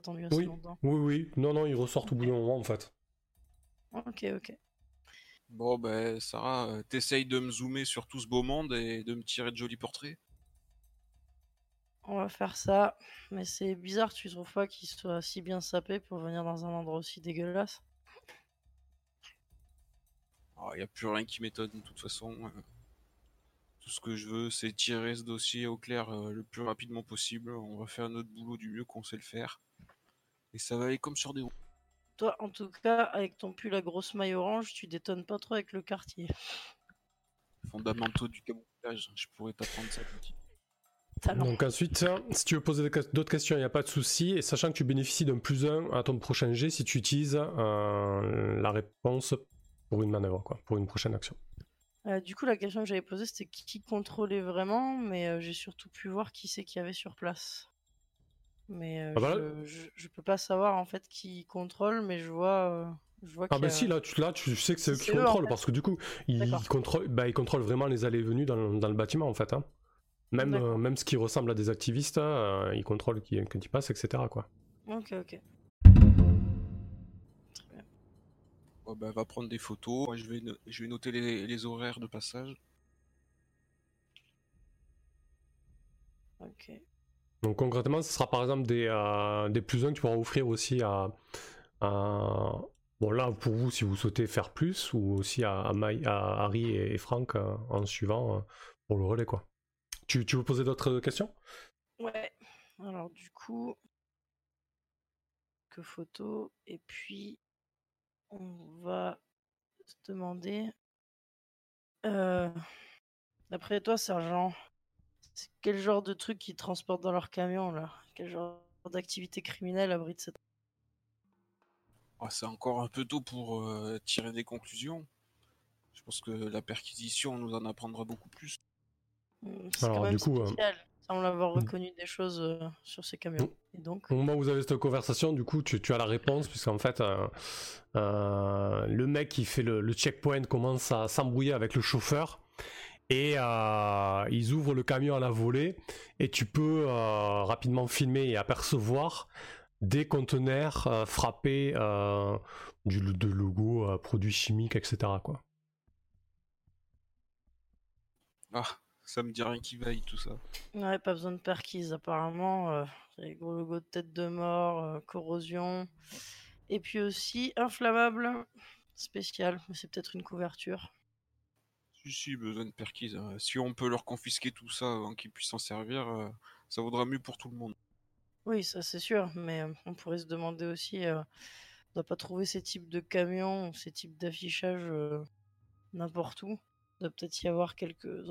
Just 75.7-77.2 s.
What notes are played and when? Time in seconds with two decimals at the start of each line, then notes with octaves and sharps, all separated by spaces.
75.85 G2
75.96 A#2
76.01 G#2
76.18 F2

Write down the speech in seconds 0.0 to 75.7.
attendu assez longtemps. Oui, oui, non, non, ils ressortent au bout d'un moment en fait. Ok, ok. Bon, ben, Sarah, euh, t'essayes de me zoomer sur tout ce beau monde et de me tirer de jolis portraits On va faire ça, mais c'est bizarre, tu trouves pas qu'il soit si bien sapé pour venir dans un endroit aussi dégueulasse? Il ah, n'y a plus rien qui m'étonne de toute façon. Euh. Tout ce que je veux, c'est tirer ce dossier au clair euh, le plus rapidement possible. On va faire notre boulot du mieux qu'on sait le faire. Et ça va aller comme sur des roues. Toi, en tout cas, avec ton pull à grosse maille orange, tu détonnes pas trop avec le quartier. Fondamentaux du camouflage, je pourrais t'apprendre ça petit. Donc ensuite, si tu veux poser d'autres questions, il n'y a pas de souci. Et sachant que tu bénéficies d'un plus 1 à ton prochain jet si tu utilises euh, la réponse pour une manœuvre, quoi, pour une prochaine action. Euh, du coup, la question que j'avais posée, c'était qui contrôlait vraiment, mais euh, j'ai surtout pu voir qui c'est qu'il y avait sur place. Mais euh, ah bah je, je, peux pas savoir en fait qui contrôle, mais je vois. Euh, je vois ah bah si, là tu, là tu sais que c'est eux qui contrôlent, parce que du coup, ils, contrôlent, bah, ils contrôlent vraiment les allées et venues dans, dans le bâtiment en fait. Hein. Même, euh, même ce qui ressemble à des activistes, ils contrôlent qui, quand ils passent, etc. Quoi. Ok, ok.